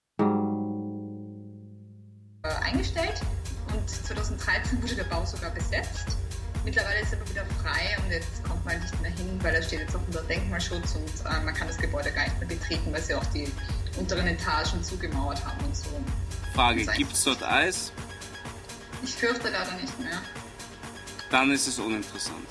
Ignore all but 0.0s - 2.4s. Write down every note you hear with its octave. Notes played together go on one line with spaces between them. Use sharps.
G#2 F#3 G3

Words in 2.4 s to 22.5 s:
eingestellt und 2013 wurde der Bau sogar besetzt. Mittlerweile ist aber wieder frei und jetzt kommt man nicht mehr hin, weil er steht jetzt auch unter Denkmalschutz und äh, man kann das Gebäude gar nicht mehr betreten, weil sie auch die unteren Etagen zugemauert haben und so. Frage, gibt es dort Eis? Ich fürchte leider nicht mehr. Dann ist es uninteressant.